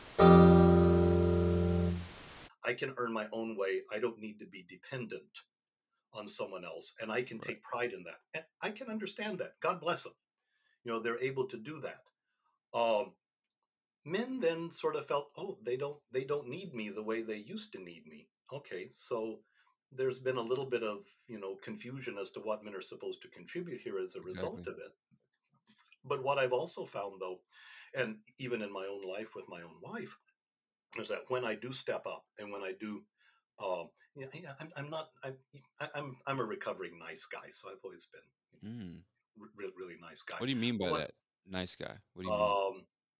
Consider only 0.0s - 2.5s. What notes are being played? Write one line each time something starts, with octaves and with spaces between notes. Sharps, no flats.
F2 G3 D#5 D6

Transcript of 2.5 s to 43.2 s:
I can earn my own way. I don't need to be dependent on someone else. And I can right. take pride in that. And I can understand that. God bless them. You know, they're able to do that. Um, men then sort of felt, oh, they don't they don't need me the way they used to need me. Okay, so there's been a little bit of you know confusion as to what men are supposed to contribute here as a result exactly. of it. But what I've also found though and even in my own life with my own wife, is that when I do step up and when I do, um, yeah, yeah I'm, I'm, not, I'm, I'm, I'm a recovering nice guy. So I've always been mm. really, really nice guy. What do you mean by that? Nice guy. What do you um, mean?